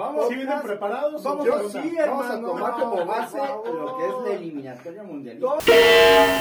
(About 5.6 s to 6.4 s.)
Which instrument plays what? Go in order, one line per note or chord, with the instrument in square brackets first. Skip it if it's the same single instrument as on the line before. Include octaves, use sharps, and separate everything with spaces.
[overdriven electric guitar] A#4 E5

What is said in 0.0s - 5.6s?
Vamos, ¿Sí vienen preparados? Vamos, yo sí, Vamos a tomar como base lo que es la eliminatoria mundialista Todo,